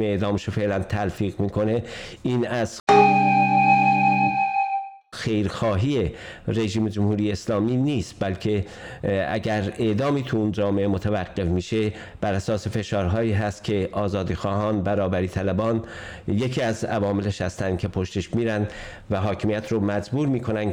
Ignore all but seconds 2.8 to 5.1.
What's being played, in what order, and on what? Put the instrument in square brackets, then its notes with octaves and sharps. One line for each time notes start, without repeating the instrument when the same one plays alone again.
[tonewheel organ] C3 G3 D4 [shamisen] G#4 [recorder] G5 [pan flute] G#5